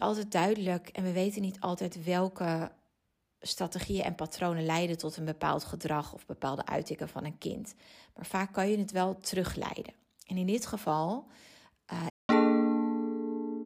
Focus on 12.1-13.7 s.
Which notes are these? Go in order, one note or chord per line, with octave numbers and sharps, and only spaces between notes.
A#3 D4 G#4 A4 A5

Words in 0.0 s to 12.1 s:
altijd duidelijk en we weten niet altijd welke strategieën en patronen leiden tot een bepaald gedrag of bepaalde uitingen van een kind. Maar vaak kan je het wel terugleiden. En in dit geval, uh,